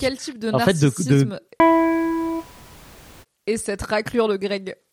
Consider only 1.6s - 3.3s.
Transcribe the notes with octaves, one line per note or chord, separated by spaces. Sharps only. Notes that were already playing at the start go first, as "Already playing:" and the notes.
Already playing: E4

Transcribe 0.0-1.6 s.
quel type de en fait, de- de- narcissisme